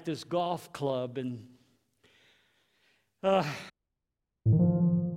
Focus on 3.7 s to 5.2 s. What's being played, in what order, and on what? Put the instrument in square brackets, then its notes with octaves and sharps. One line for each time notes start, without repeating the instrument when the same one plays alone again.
[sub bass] A2
D#3
F3